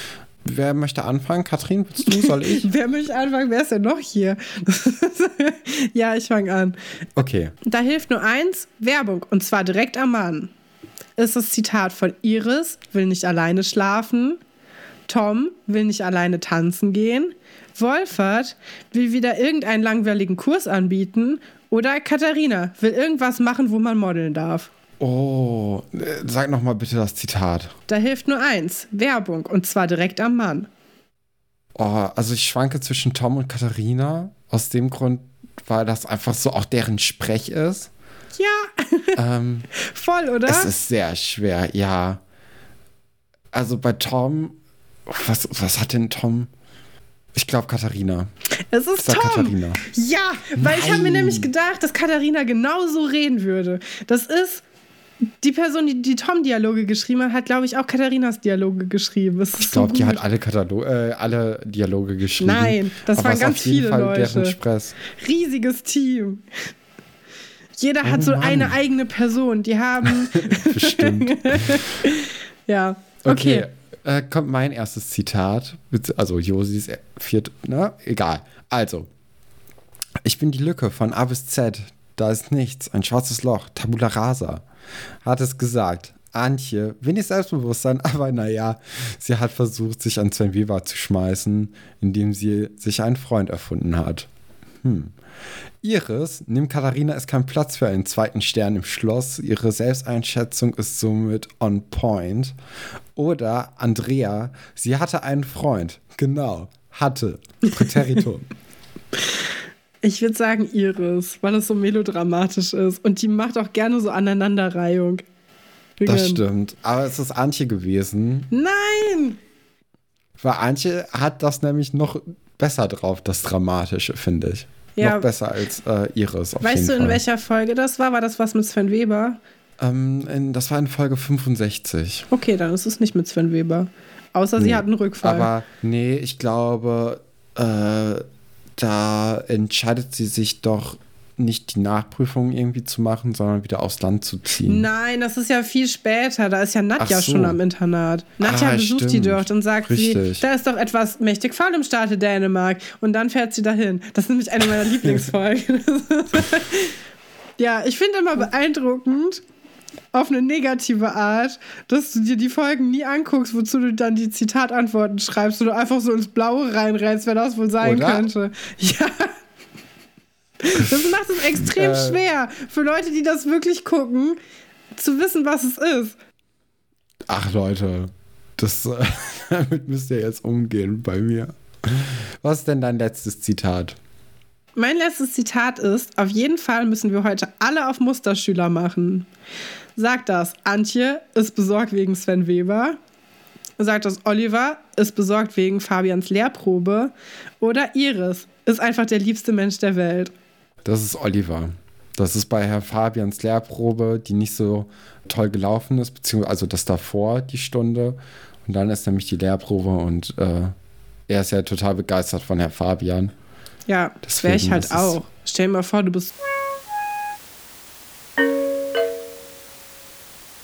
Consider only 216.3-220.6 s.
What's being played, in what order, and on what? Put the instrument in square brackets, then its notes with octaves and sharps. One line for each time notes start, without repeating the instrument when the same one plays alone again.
[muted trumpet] C#5
G#5
[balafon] C#4 A#4 [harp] C#5
[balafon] A#4 E5